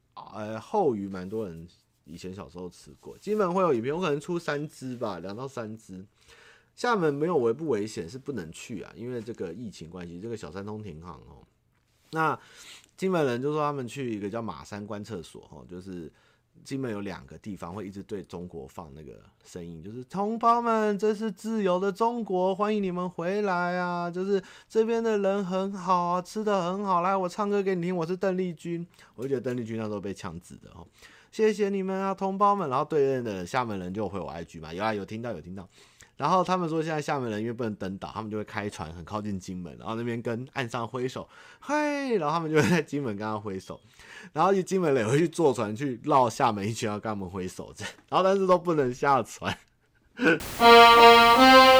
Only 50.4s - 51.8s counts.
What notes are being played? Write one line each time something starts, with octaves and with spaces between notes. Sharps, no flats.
A#3
A#3
C4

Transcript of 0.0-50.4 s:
呃，后鱼蛮多人以前小时候吃过，基本会有影片，我可能出三支吧，两到三支。厦门没有危不危险，是不能去啊，因为这个疫情关系，这个小三通停航哦。那金门人就说他们去一个叫马山观测所哦，就是。金门有两个地方会一直对中国放那个声音，就是同胞们，这是自由的中国，欢迎你们回来啊！就是这边的人很好啊，吃的很好，来，我唱歌给你听，我是邓丽君。我就觉得邓丽君那时候被枪指的哦，谢谢你们啊，同胞们。然后对面的厦门人就回我 IG 嘛，有啊，有听到，有听到。然后他们说，现在厦门人因为不能登岛，他们就会开船很靠近金门，然后那边跟岸上挥手，嘿，然后他们就会在金门跟他挥手，然后金门人也会去坐船去绕厦门一圈，要跟他们挥手这，然后但是都不能下船，